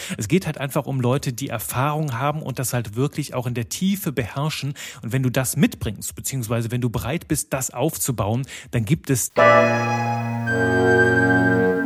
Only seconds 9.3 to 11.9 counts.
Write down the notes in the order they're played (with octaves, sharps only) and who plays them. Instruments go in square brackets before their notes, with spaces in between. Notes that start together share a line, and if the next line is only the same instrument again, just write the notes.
[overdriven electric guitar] A#2 [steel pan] B4 D5 E5 [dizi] G#5
[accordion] F#2 [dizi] G6